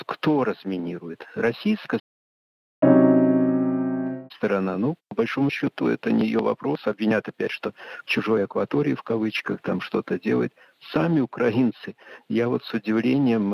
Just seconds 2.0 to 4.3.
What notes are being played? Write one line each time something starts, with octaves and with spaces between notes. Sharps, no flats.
C3 F#3 C#4 D#4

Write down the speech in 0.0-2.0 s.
кто разминирует? Российская